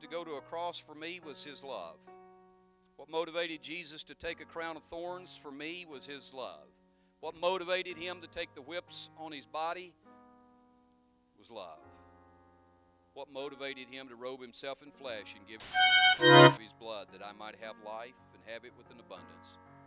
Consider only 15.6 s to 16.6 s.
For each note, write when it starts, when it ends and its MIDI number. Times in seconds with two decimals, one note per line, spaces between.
15.74 16.13 78
15.74 16.13 91
16.21 16.46 49
16.21 16.46 63
16.21 16.46 65
16.21 16.46 71
16.21 16.46 91
16.21 16.46 94